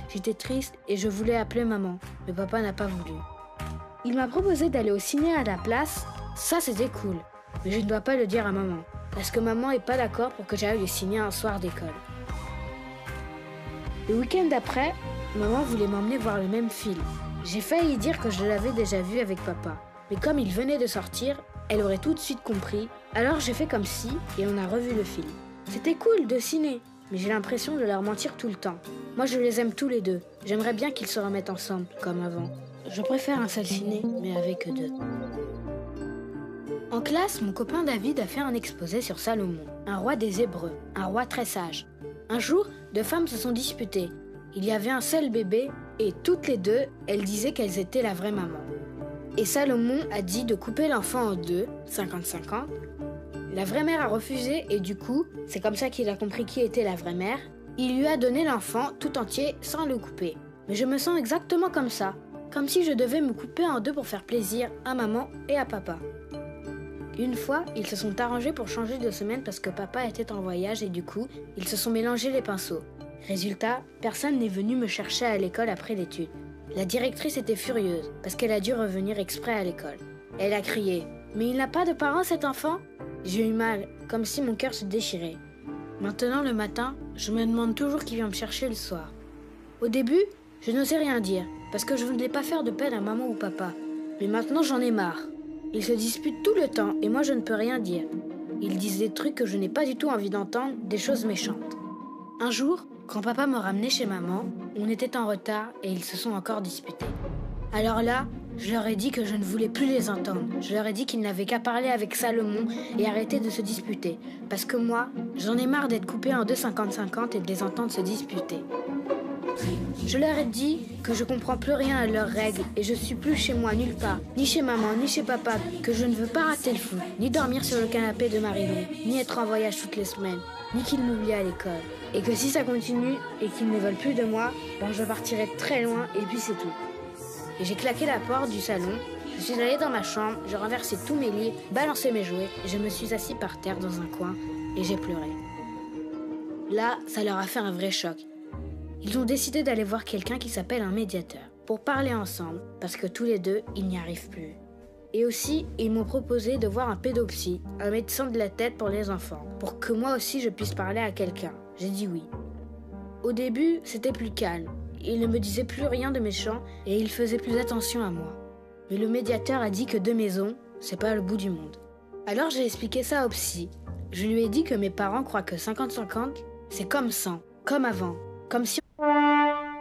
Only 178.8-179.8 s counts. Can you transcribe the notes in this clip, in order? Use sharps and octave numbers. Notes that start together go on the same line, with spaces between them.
D4